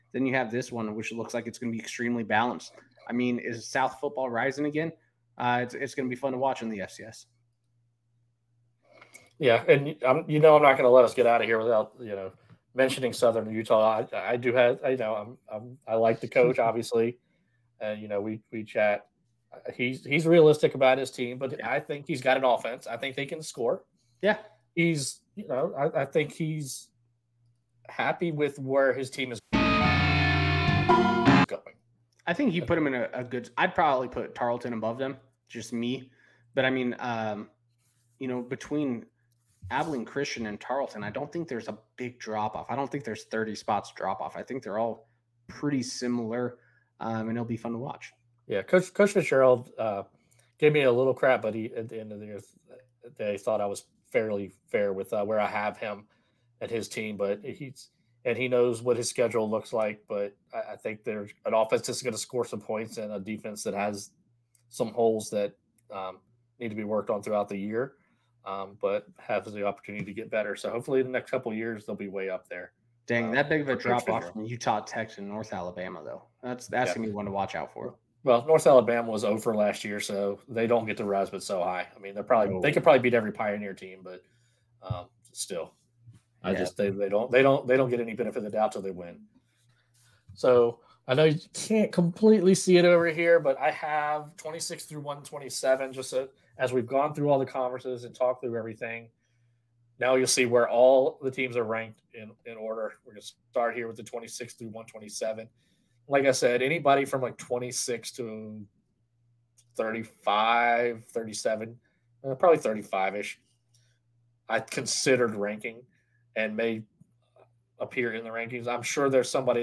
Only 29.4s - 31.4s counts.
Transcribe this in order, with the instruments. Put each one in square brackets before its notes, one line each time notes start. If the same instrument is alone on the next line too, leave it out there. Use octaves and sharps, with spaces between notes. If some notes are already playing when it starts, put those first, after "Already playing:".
[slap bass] A#1 G#2 C#4 [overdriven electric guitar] A3 D#5
[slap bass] F2 D3 [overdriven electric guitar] F4 F#5
[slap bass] G2 D3
[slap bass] G3 A#3 [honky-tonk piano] F4 B5
[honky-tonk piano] C#2 F#2 [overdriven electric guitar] F4 A4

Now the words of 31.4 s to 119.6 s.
going. I think he put him in a, a, good. I'd probably put Tarleton above them, just me. But I mean, um, you know, between Abilene Christian and Tarleton, I don't think there's a big drop off. I don't think there's 30 spots drop off. I think they're all pretty similar, um, and it'll be fun to watch. Yeah, Coach Coach Fitzgerald uh, gave me a little crap, but he at the end of the year they thought I was fairly fair with uh, where I have him and his team. But he's and he knows what his schedule looks like. But I, I think there's an offense that's going to score some points and a defense that has some holes that um, need to be worked on throughout the year, um, but has the opportunity to get better. So hopefully, in the next couple years, they'll be way up there. Dang, um, that big of a drop off from Utah Tech and North Alabama, though. That's that's yeah. gonna be one to watch out for. Well, North Alabama was over last year, so they don't get to rise, but so high. I mean, they're probably oh. they could probably beat every Pioneer team, but um, still. I yeah. just they, they don't they don't they don't get any benefit of the doubt till they win. So I know you can't completely see it over here, but I have 26 through 127 just so, as we've gone through all the conferences and talked through everything. Now you'll see where all the teams are ranked in, in order. We're going to start here with the 26 through 127. Like I said, anybody from like 26 to 35, 37, uh, probably 35 ish, I considered ranking and may appear in the rankings. I'm sure there's somebody